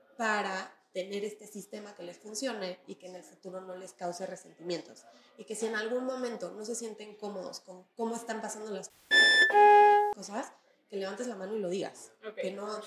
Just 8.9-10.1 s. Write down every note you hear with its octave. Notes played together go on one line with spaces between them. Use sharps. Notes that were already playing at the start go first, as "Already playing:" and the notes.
A6
G#4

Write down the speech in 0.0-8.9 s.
para tener este sistema que les funcione y que en el futuro no les cause resentimientos. Y que si en algún momento no se sienten cómodos con cómo están pasando las